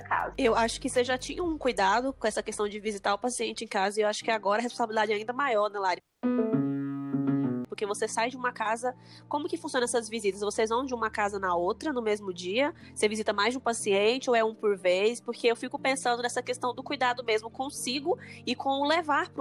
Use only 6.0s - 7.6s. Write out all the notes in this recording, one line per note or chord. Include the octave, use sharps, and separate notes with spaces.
B3
A3
C#3
C#3
C#3
B2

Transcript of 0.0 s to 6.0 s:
casa. Eu acho que você já tinha um cuidado com essa questão de visitar o paciente em casa e eu acho que agora a responsabilidade é ainda maior, né, Lari?